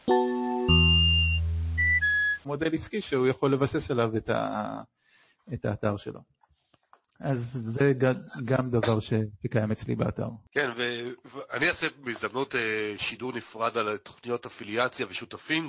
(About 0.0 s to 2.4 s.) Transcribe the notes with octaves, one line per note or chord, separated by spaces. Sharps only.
B3 F#4 A5
E2 F7
B6
G#6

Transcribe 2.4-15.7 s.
מודל עסקי שהוא יכול לבסס עליו את, ה, את האתר שלו. אז זה גם דבר שקיים אצלי באתר. כן, ואני אעשה בהזדמנות אה, שידור נפרד על תוכניות אפיליאציה ושותפים,